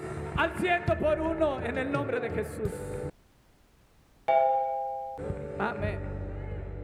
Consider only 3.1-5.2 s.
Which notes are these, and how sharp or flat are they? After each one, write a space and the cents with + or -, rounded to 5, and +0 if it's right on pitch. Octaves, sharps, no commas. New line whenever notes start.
C5 +0 E5 +10 G5 +45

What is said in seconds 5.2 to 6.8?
Amén.